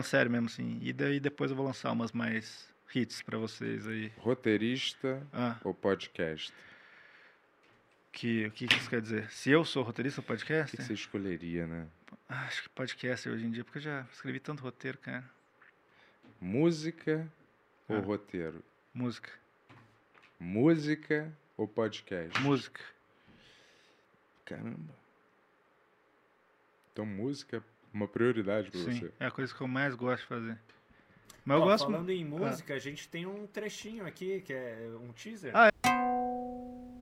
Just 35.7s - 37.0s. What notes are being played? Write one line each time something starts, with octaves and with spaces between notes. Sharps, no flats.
B3 C5